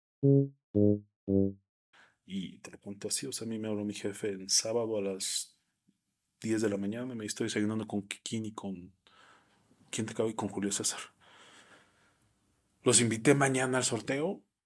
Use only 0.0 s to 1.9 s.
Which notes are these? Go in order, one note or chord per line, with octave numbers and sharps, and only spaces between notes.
C#3
G#2
G2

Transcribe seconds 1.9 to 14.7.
Y te lo cuento así, o sea, a mí me habló mi jefe en sábado a las 10 de la mañana, me estoy desayunando con Kikín y con... ¿Quién te cabe? Y con Julio César. Los invité mañana al sorteo